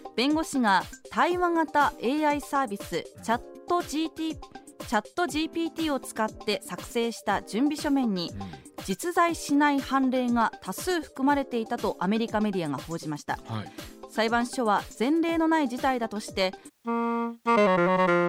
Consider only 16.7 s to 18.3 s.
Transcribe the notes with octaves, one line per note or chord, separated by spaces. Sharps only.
A#3
A#3
G#3
F#3
F3
F#3
F#3
F3